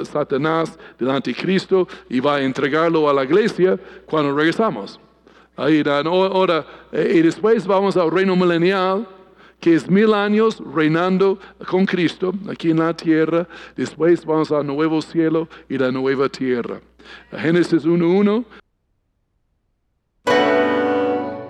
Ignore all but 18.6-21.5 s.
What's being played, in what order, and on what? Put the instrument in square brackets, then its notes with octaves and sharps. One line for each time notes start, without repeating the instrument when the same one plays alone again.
[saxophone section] G2 B3 [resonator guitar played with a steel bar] B2 A3 [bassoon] C#4 [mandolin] F#4 B4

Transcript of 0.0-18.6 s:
Satanás, del anticristo, y va a entregarlo a la iglesia cuando regresamos. Ahí, ahora, eh, y después vamos al reino milenial, que es mil años reinando con Cristo aquí en la tierra. Después vamos al nuevo cielo y la nueva tierra. Génesis 1.1,